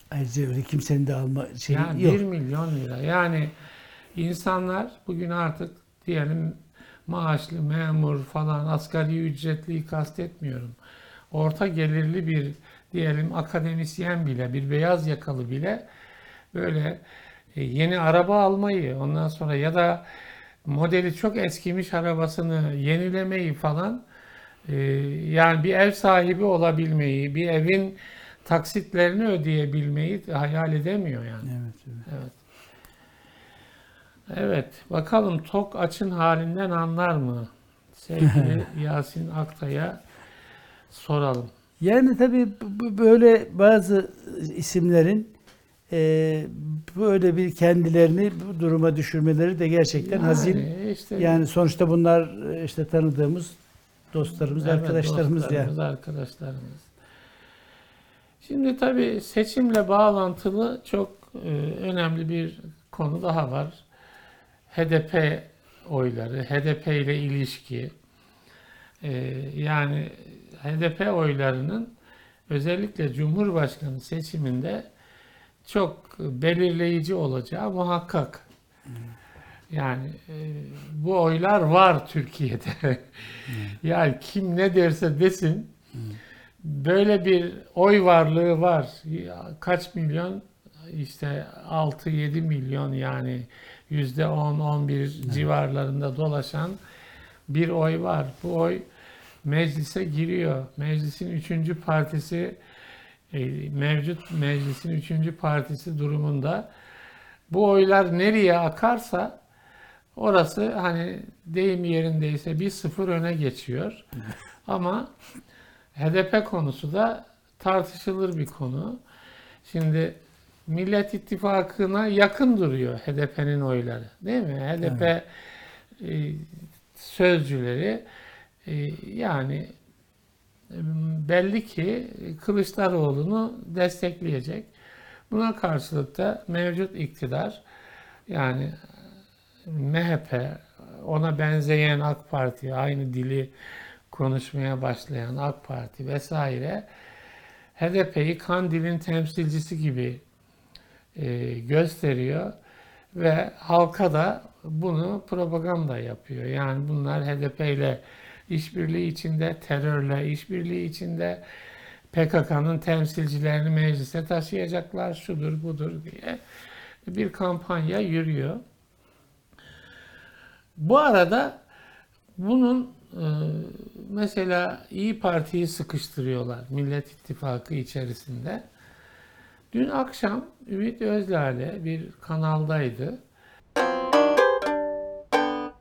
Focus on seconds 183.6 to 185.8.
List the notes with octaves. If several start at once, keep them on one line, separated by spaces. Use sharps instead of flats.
F3 F#3 B3 C4
D#3 F#3 D4 B5
G4 G#4 B4 C5
G3 D4
D3 B3 G5